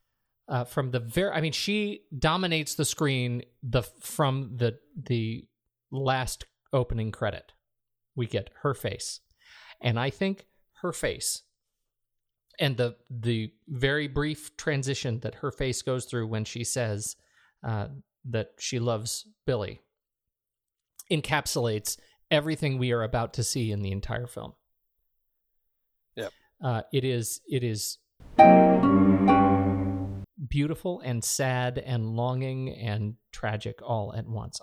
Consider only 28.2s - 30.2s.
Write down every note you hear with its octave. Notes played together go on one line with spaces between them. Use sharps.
C3 F#3 A#3 E4 D#5 G5
G2 C#4
C#4 B4 G5